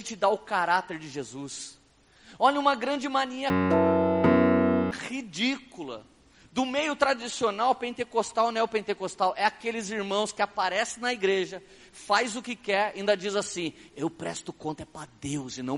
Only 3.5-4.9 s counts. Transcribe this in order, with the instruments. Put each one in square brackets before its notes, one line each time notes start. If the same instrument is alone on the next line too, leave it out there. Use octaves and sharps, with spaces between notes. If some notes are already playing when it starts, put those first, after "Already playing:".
Already playing: [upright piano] F#2
[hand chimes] E4 B4 E5 A5
[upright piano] F#2 [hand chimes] B3 E4 B4 E5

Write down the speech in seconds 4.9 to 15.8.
ridícula do meio tradicional pentecostal, neopentecostal, é aqueles irmãos que aparecem na igreja, faz o que quer, ainda diz assim: "Eu presto conta é para Deus e não